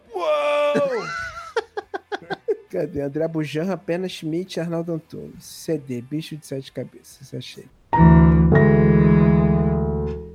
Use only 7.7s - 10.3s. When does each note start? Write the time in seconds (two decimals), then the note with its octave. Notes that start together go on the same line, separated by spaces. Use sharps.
7.93 D2 E3 A#5
8.52 D2 E3 G#3 A#6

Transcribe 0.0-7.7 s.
Uou! Cadê? André Bujan, Pena Schmidt, Arnaldo Antunes. CD, Bicho de Sete Cabeças, achei.